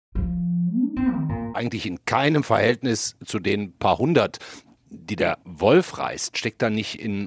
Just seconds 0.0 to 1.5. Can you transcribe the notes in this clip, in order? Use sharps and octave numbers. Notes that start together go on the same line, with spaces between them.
F3
D#4
C4
D#3
A#2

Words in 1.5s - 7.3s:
eigentlich in keinem Verhältnis zu den paar hundert, die der Wolf reißt. Steckt da nicht in